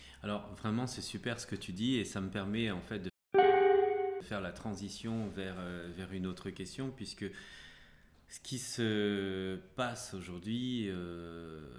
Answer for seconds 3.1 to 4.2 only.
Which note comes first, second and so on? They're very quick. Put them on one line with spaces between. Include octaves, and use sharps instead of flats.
G4 F#5 G#4